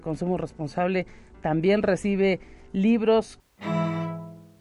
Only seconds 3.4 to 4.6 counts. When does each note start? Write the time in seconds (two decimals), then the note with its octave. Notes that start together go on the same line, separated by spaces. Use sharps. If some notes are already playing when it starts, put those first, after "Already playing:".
3.60 G#2 E3 E4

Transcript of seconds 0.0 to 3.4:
consumo responsable también recibe libros